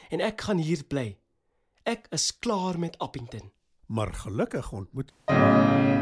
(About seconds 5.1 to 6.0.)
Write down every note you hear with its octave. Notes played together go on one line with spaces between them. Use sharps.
B1 A2 C#3 D#5